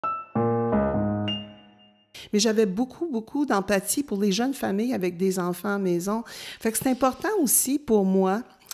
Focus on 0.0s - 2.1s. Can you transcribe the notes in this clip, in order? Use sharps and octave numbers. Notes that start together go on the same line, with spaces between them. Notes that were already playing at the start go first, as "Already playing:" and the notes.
E6
A#2
C#2
G#2
F7